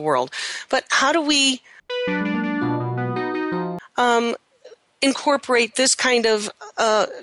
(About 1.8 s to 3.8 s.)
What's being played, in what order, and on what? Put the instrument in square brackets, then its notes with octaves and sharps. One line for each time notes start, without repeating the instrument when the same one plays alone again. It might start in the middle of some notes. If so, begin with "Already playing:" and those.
[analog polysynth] B4
[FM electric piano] F#3 [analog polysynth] D4
[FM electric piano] G#3 [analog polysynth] D4
[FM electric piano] A#3
[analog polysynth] D4
[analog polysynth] B2 [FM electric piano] F4
[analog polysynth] B2
B3
[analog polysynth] D#4 [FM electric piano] F#4
[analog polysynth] D#4 [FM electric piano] F#4
[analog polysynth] F3 [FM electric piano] F#4